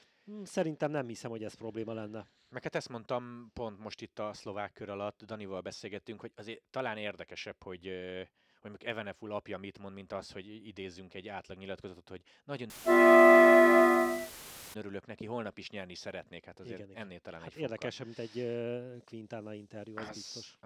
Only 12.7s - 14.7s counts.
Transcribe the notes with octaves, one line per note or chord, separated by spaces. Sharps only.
G3 B3 F4 E5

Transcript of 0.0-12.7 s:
Hm, Szerintem nem hiszem, hogy ez probléma lenne. Meg hát ezt mondtam pont most itt a szlovák kör alatt, Danival beszélgettünk, hogy azért talán érdekesebb, hogy, hogy mondjuk Eveneful apja mit mond, mint az, hogy idézzünk egy átlag nyilatkozatot, hogy nagyon